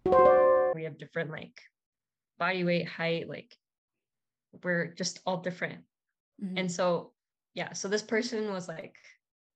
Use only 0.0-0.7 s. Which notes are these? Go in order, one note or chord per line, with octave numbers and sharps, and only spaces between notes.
F#4
C5
F#4
D5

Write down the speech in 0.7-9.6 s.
We have different like body weight height like we're just all different. Mm-hmm. and so yeah so this person was like